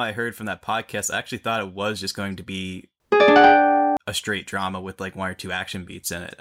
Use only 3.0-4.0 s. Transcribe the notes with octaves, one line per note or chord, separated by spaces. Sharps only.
G#4
D5
D4
F#5
G5